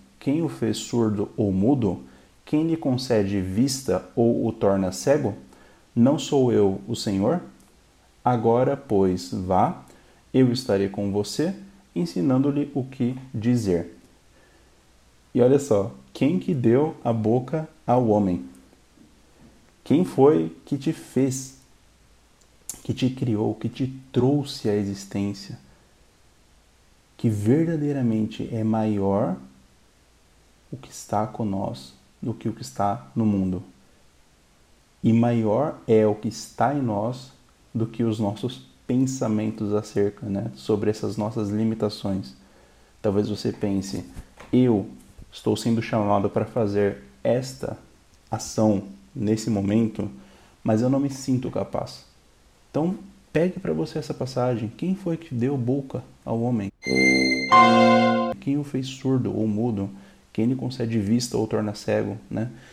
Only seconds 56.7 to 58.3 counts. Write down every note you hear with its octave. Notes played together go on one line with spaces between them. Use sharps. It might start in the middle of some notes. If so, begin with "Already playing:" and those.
C2 C7
A#2 C5 F5 F#5 C6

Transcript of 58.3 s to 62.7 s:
Quem o fez surdo ou mudo? Quem lhe concede vista ou torna cego, né?